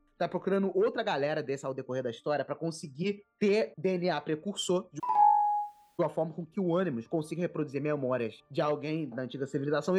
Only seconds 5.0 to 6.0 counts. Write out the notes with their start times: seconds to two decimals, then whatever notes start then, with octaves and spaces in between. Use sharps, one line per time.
5.03 B5
5.09 A5
5.15 G#5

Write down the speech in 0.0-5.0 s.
Tá procurando outra galera desse ao decorrer da história pra conseguir ter DNA precursor de